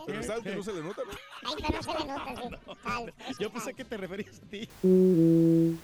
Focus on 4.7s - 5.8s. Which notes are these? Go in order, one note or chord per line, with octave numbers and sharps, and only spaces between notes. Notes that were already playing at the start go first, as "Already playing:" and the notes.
F#3
E3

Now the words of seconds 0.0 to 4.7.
Pero está que no se le nota, ¿no? Ay, pero no se le nota, sí. Tal, Yo pensé que te referías a ti.